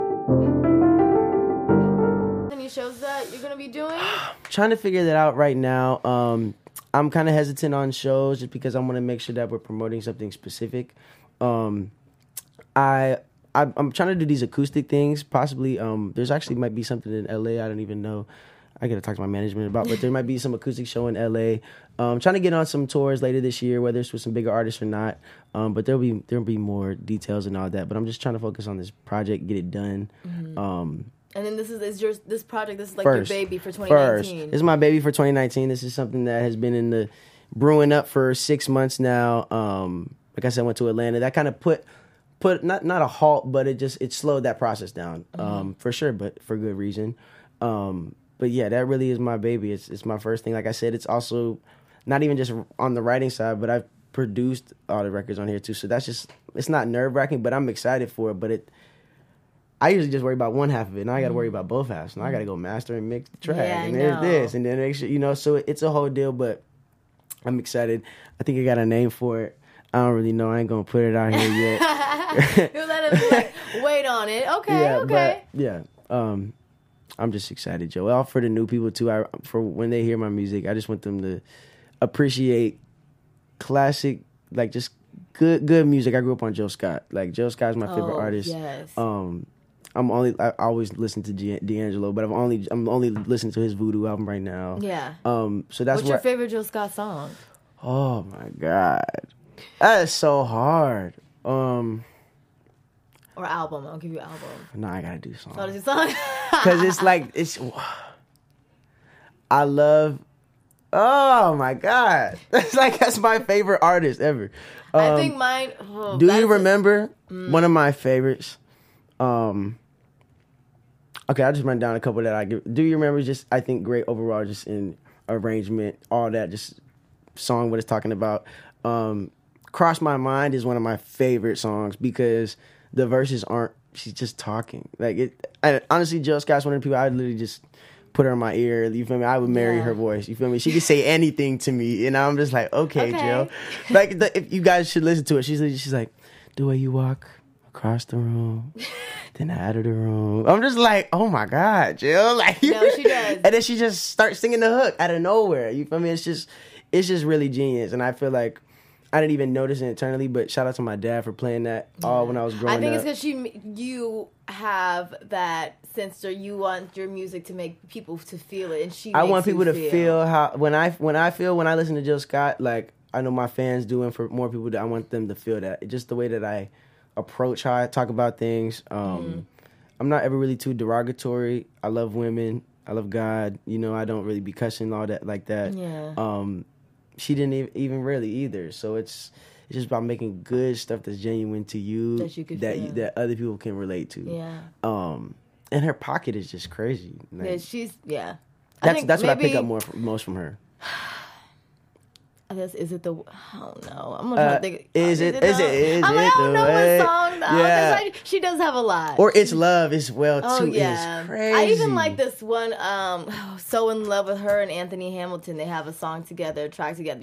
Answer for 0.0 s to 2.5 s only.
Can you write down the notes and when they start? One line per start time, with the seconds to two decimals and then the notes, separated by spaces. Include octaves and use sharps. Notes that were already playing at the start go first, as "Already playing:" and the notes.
Already playing: G4 A4
0.10 G4
0.28 F1 F2 C3 C4
0.46 D4
0.64 E4
0.81 F4
0.99 G4
1.12 G4
1.15 A4
1.32 G4
1.50 G4
1.68 G1 G2 D3 G3 A#4
1.85 A#4
1.98 A4
2.03 A#4
2.21 A4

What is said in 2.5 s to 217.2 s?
Any shows that you're gonna be doing? trying to figure that out right now. Um, I'm kind of hesitant on shows just because I want to make sure that we're promoting something specific. Um, I, I I'm trying to do these acoustic things. Possibly, um, there's actually might be something in LA. I don't even know. I gotta talk to my management about, but there might be some acoustic show in LA. Um, trying to get on some tours later this year, whether it's with some bigger artists or not. Um, but there'll be there'll be more details and all that. But I'm just trying to focus on this project, get it done. Um, And then this is, is your this project. This is like first. your baby for First, 2019. this is my baby for 2019. This is something that has been in the brewing up for six months now. Um, like I said, I went to Atlanta. That kind of put put not not a halt, but it just it slowed that process down um, for sure, but for good reason. Um, but yeah, that really is my baby. It's it's my first thing. Like I said, it's also not even just on the writing side, but I've produced all the records on here too. So that's just it's not nerve wracking, but I'm excited for it. But it I usually just worry about one half of it. Now I got to worry about both halves. And I got to go master and mix the track, Yeah, and there's this, and then make sure you know. So it's a whole deal, but I'm excited. I think I got a name for it. I don't really know. I ain't gonna put it out here yet. you let him like, wait on it. Okay, yeah, okay. but yeah. Um, I'm just excited, Joe. All for the new people too. I for when they hear my music, I just want them to appreciate classic, like just good good music. I grew up on Jill Scott. Like Jill Scott's my favorite Oh, artist. yes. Um, I'm only I always listen to G- D'Angelo, but I'm only I'm only listening to his Voodoo album right now. Yeah. Um, so that's What's your favorite Joe Scott song? Oh my god, that is so hard. Um, Or album? I'll give you album. no, I gotta do. What is your song? because it's like it's. I love. Oh my god, that's like that's my favorite artist ever. I Um, think mine. oh, Do you a- remember one of my favorites? Um. Okay, I'll just run down a couple that I give. Do you remember? Just I think great overall, just in arrangement, all that, just song what it's talking about. Um, Cross My Mind is one of my favorite songs because the verses aren't. She's just talking like it. I, honestly, Jill Scott's one of the people I literally just put her in my ear. You feel me? I would marry Yeah. her voice. You feel me? She could say anything to me, and I'm just like, okay, Okay. Jill. Like, the, if you guys should listen to it. She's she's like, the way you walk across the room, then out of the room. I'm just like, oh my god, Jill. Like, No, she does. And then she just starts singing the hook out of nowhere. You feel me? It's just, it's just really genius, and I feel like. I didn't even notice it internally, but shout out to my dad for playing that all when I was growing up. I think up. it's because she, you have that sense, or you want your music to make people to feel it, and she. I want you people to feel. how when I when I feel when I listen to Jill Scott, like I know my fans do, and for more people, that I want them to feel that. It's just the way that I approach how I talk about things. Um, Mm-hmm. I'm not ever really too derogatory. I love women. I love God. You know, I don't really be cussing all that like that. Yeah. Um, she didn't even really either. So it's it's just about making good stuff that's genuine to you That you that feel. that other people can relate to. Yeah. Um, and her pocket is just crazy. Like, Yeah, she's yeah. that's that's what I pick up more from, most from her. I guess is it the I don't know. I'm gonna Uh, think. is it- the- is it- is I'm like, it I don't know way- what song though. Yeah. I- she does have a lot. Or it's love as well too. Oh yeah, It's crazy. I even like this one. Um, so in love with her and Anthony Hamilton. They have a song together, a track together.